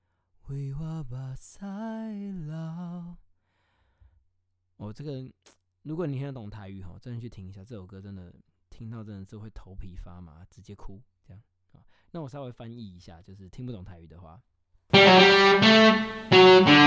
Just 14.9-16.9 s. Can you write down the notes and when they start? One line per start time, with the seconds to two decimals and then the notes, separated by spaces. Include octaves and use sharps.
14.94 G3
15.06 F#3
15.18 G3
15.63 A3
16.33 F#3
16.67 D3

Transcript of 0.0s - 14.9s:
为我目屎流。哦，这个如果你听得懂台语哈，真的去听一下这首歌，真的听到真的是会头皮发麻，直接哭这样。啊，那我稍微翻译一下，就是听不懂台语的话，